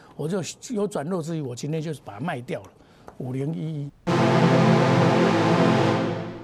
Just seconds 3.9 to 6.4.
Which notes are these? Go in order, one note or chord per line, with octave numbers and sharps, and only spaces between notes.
A2 C3 E3 F3